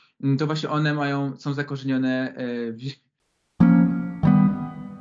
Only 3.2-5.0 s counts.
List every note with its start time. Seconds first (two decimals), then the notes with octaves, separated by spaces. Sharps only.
3.60 F3 A#3 C#4
4.23 D#3 G3 B3